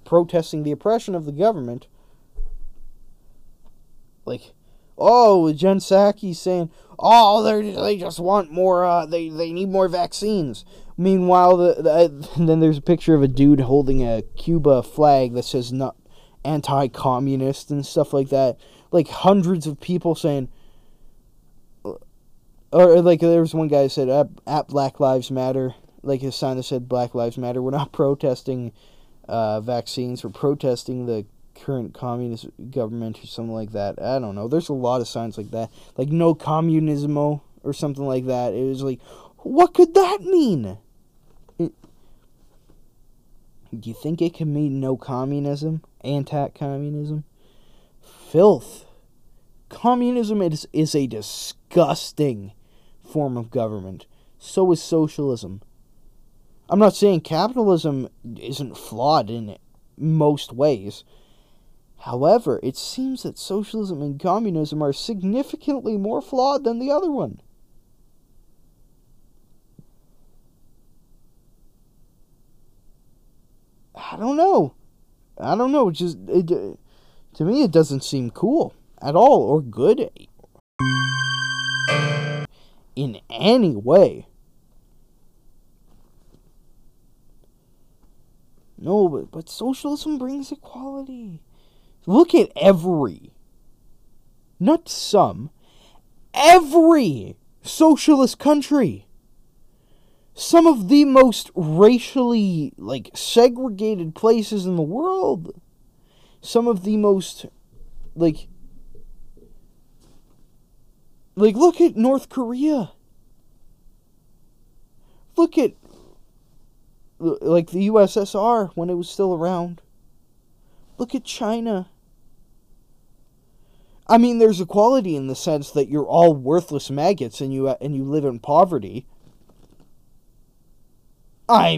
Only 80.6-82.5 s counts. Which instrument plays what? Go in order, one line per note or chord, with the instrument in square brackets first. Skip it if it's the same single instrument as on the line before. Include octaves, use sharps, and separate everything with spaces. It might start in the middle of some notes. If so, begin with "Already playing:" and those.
[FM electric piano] C3 C6 C#6 [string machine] G6
[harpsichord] A#1 D3 D4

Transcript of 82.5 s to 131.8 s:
in any way. No, but, but socialism brings equality. Look at every, not some, every socialist country. Some of the most racially, like, segregated places in the world. Some of the most, like, like, look at North Korea. Look at, like, the USSR when it was still around. Look at China. I mean, there's equality in the sense that you're all worthless maggots and you and you live in poverty. I